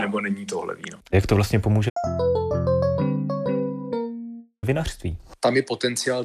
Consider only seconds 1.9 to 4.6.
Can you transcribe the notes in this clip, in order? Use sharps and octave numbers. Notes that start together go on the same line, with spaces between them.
F5
F2 C3 F3 E5
B4
A4
F2 C3 F3 D5
C5
C#5
D3 G3 C4 B4
C#5
D3 G3 C4 B4
A#3 A#4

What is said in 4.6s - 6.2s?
vinařství? Tam je potenciál